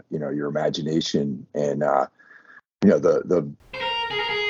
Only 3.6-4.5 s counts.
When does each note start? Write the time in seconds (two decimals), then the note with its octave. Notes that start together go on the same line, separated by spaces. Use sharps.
3.74 C5
3.81 A#4
4.11 G#4
4.20 A#4
4.29 G#4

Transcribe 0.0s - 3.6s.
you know your imagination and uh, you know the the